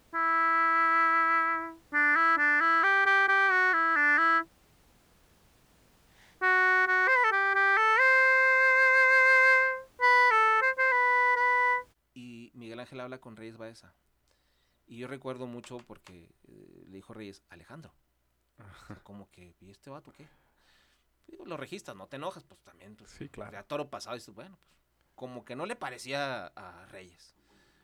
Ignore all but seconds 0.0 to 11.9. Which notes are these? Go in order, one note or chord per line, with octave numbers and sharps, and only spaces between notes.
E4
D4
E4
D4
E4
G4
G4
G4
F#4
E4
D4
E4
F#4
F#4
C5
B4
A4
G4
G4
A4
C5
B4
A4
C5
C5
B4
B4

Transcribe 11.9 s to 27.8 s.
Y Miguel Ángel habla con Reyes Baeza. Y yo recuerdo mucho porque eh, le dijo Reyes, Alejandro. O sea, como que, ¿y este vato qué? Digo, lo registras, no te enojas, pues también. Pues, Sí, claro. ya toro pasado, y dices, bueno, pues como que no le parecía a Reyes.